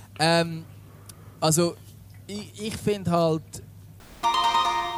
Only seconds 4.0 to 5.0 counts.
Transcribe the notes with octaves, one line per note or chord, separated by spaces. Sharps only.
F4 A#5 D6
C6 D#6
C5 A#5 D6
C6 D#6
F4 A#5 D6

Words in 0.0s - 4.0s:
Ähm, also, ich, ich finde halt,